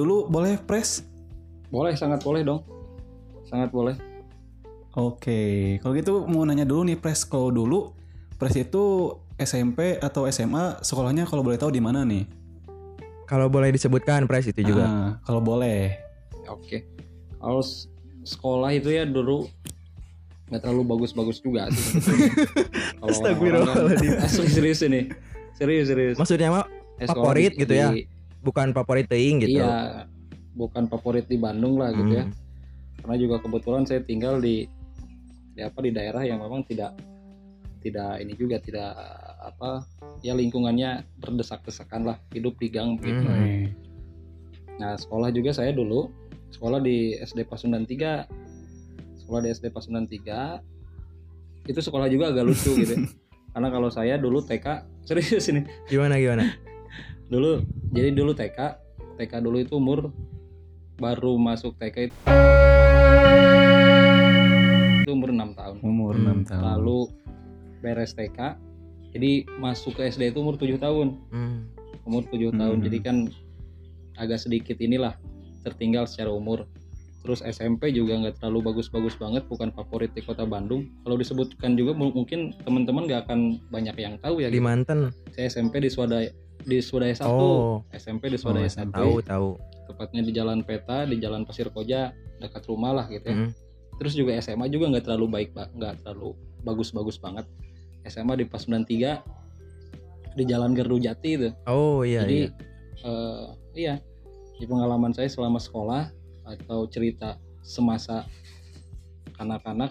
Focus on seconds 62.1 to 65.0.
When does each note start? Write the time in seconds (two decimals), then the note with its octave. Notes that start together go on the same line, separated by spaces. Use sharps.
62.27 C2 C#3 C#4
63.25 A#2 F#3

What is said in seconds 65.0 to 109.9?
itu umur 6 tahun. Umur Hmm. 6 tahun. Lalu beres TK jadi masuk ke SD itu umur 7 tahun. Hmm. Umur 7 Hmm. tahun. Jadi kan agak sedikit inilah tertinggal secara umur. Terus SMP juga nggak terlalu bagus-bagus banget, bukan favorit di kota Bandung. Kalau disebutkan juga mu- mungkin teman-teman nggak akan banyak yang tahu ya. Di gitu. Manten. Saya SMP di Swadaya di Swadaya 1. Oh, SMP di Swadaya Oh, 1. tahu tahu. Tepatnya di Jalan Peta, di Jalan Pasir Koja, dekat rumah lah gitu ya. Hmm. Terus juga SMA juga nggak terlalu baik, Pak. Nggak terlalu bagus-bagus banget. SMA di Pasundan 3 di Jalan Gardu Jati itu. Oh iya Jadi iya. eh, iya di pengalaman saya selama sekolah atau cerita semasa kanak-kanak